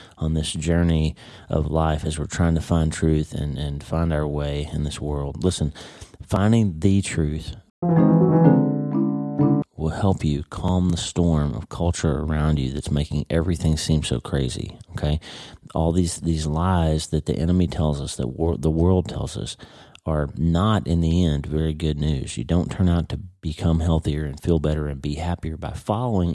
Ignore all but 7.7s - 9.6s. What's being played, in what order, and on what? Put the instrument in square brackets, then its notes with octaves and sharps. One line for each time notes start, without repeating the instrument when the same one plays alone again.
[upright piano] F3
E3
[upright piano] D#3 [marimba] G#3 C4 F4 G#4 C5
[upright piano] E3
F#3
D#3
E3
[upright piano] D3 [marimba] G#3 C4 F4 G#4 C5
[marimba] G#3 C#4 E4
[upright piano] D3 [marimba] G#3 C#4 E4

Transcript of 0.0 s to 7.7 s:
on this journey of life as we're trying to find truth and, and find our way in this world. Listen, finding the truth